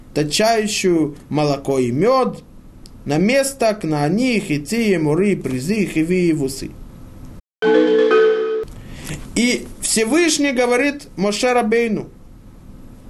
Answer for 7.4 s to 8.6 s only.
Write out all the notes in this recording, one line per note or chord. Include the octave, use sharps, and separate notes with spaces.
F#3 B3 D#4 A4
B4
A4
B4
F#4 A4